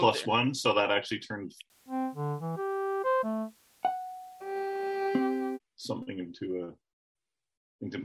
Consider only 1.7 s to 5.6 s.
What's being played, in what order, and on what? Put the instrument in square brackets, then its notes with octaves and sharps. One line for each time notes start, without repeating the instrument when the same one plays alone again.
[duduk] C4
D3
E3
G4
C5
A3
[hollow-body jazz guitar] F#5
[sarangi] G4
[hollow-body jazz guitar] C4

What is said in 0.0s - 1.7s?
plus that- one, so that actually turned